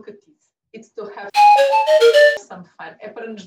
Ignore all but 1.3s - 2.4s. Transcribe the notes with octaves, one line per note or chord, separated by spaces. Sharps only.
G#5
C#5
A5
D#5
A#4
D5